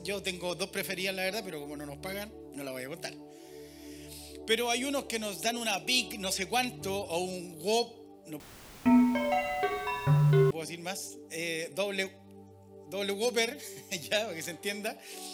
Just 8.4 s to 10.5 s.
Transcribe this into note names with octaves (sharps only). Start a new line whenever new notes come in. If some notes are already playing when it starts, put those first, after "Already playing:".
B3
D5
F#5
G#4
B5
D3
G4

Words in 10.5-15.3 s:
puedo decir más, eh, doble, doble Whopper, ya, para que se entienda.